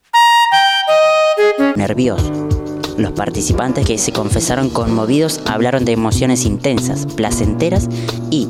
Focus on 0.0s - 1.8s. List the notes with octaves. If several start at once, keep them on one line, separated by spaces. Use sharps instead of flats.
A#5
G5
D#5
G#4
C#4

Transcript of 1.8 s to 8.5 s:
nervioso, los participantes que se confesaron conmovidos hablaron de emociones intensas, placenteras y,